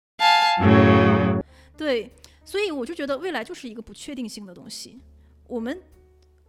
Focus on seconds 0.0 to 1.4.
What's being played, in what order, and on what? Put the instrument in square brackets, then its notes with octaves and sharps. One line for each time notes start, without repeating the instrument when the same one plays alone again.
[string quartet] F5 G#5 A5
F#2 A2 C#3 F#3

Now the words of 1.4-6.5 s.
对，所以我就觉得未来就是一个不确定性的东西，我们